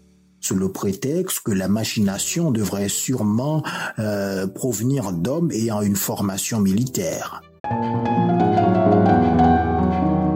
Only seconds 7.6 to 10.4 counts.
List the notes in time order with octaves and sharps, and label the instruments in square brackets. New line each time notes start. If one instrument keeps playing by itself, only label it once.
[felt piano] G#5
A#2 A5
A#2
G#5
F3
F5
G#2 F#5
F5
F#3
E5
G#2
F5
G5
E2 F#5
E2
F#5
G5
E2
F#3
D#3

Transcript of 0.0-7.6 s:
sous le prétexte que la machination devrait sûrement euh, provenir d'hommes ayant une formation militaire.